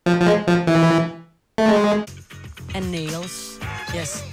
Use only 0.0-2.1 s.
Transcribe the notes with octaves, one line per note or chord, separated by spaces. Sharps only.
F3
F3
G#3
F3
E3
A3
G#3